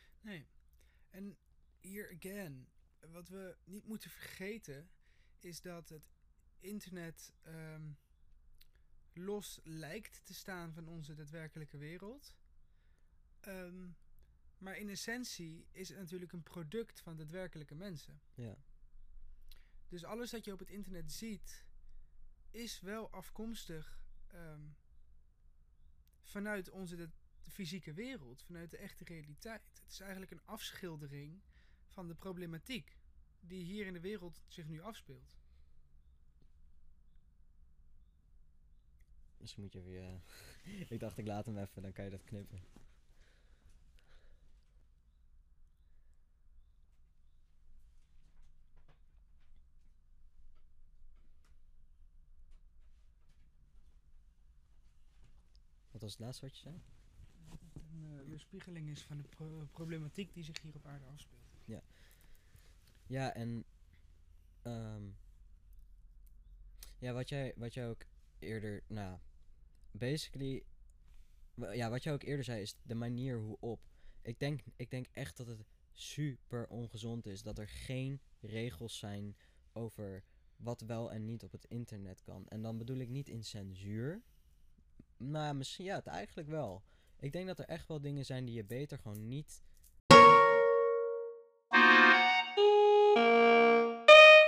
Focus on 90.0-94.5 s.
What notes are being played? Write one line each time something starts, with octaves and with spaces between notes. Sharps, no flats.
A#4 C#5
A#3 B3 D#4 F4 F#4 C5
F#5 A#5
G#4
A#3
D#5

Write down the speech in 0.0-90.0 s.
Nee. En hier again, wat we niet moeten vergeten is dat het internet ehm, los lijkt te staan van onze daadwerkelijke wereld. Ehm, maar in essentie is het natuurlijk een product van daadwerkelijke mensen. Ja, Dus alles dat je op het internet ziet, is wel afkomstig ehm, vanuit onze de, fysieke wereld, vanuit de echte realiteit. Het is eigenlijk een afschildering van de problematiek die hier in de wereld zich nu afspeelt. misschien moet je weer... ik dacht ik laat hem even, dan kan je dat knippen. Wat was het laatste wat je zei? Een eh, weerspiegeling is van de pro- problematiek die zich hier op aarde afspeelt. Ja, en. ehm, ja, wat jij, wat jij ook eerder. Nou, basically. Ja, wat jij ook eerder zei, is de manier hoe op. Ik denk, ik denk echt dat het super ongezond is dat er geen regels zijn over wat wel en niet op het internet kan. En dan bedoel ik niet in censuur. Nou, misschien ja, het eigenlijk wel. Ik denk dat er echt wel dingen zijn die je beter gewoon niet